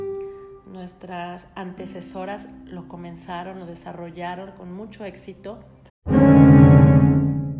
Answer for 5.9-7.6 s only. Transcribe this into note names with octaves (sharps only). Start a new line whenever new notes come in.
F1 D3 D#3 G#3 C4 C#4